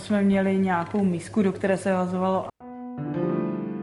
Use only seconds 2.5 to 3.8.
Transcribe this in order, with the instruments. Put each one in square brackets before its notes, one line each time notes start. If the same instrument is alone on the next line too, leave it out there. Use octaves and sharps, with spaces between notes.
[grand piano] B3
D3
E3
F3
G3
A3